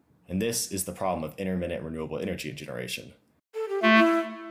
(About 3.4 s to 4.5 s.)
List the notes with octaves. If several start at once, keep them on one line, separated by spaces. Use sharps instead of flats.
A4
G4
A3 F4
E4